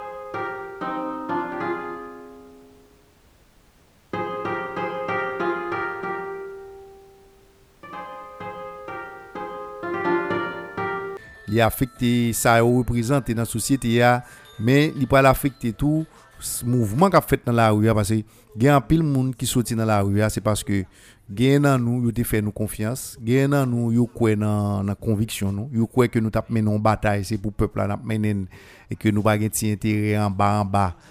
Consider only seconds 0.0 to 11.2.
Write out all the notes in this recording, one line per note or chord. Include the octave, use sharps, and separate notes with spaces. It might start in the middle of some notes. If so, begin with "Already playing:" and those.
Already playing: G#4 C5
G4 A#4
C4 D#4
D4 F4
G4
F4 G#4
G#4 C5
G4 A#4
G#4 C5
G4 A#4
F4 G#4
G4 A#4
G4 A#4
D5
G#4 C5
G#4 C5
G4 A#4
G#4 C5
F4
G4
D4 F4
A#4 D5
G4 A#4